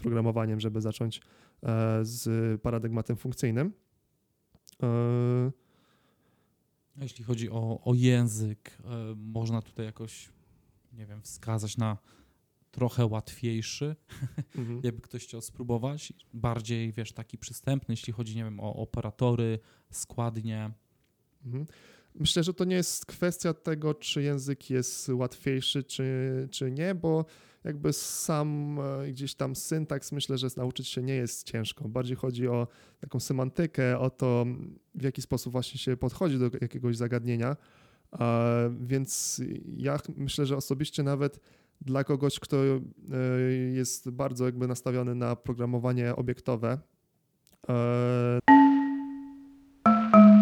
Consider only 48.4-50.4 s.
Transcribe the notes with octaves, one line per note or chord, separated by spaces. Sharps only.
C#4
A3
G#3